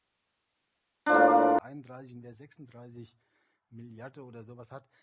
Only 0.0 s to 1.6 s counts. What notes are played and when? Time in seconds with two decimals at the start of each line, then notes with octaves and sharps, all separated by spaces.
1.06 D4
1.09 F3
1.12 A2
1.14 A#3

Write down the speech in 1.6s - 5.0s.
31 und wer 36 Milliarden oder sowas hat.